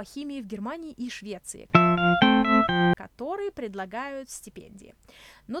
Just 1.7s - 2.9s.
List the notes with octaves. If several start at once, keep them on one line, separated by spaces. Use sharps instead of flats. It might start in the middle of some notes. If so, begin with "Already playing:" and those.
F3 E5
F5
A3 C4 G5
E5
F3 G5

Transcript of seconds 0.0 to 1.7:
химии в Германии и Швеции,